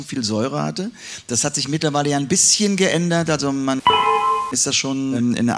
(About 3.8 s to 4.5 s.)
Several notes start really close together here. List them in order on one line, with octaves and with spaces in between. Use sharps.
B5 A4 G#5 C6